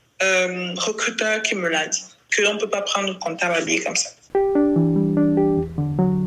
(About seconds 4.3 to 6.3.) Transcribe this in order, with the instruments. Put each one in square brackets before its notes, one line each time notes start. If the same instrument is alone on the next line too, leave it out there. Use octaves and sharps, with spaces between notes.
[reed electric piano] G4
D4
E3
G3
D4
G4
E2
D3
F#3